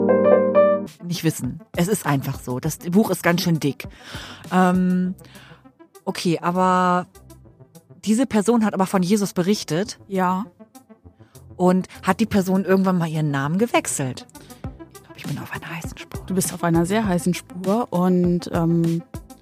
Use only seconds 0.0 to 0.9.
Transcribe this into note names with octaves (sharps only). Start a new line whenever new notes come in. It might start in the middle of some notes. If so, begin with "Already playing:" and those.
Already playing: G#2 G3 A#3
C5
D5
C5
D5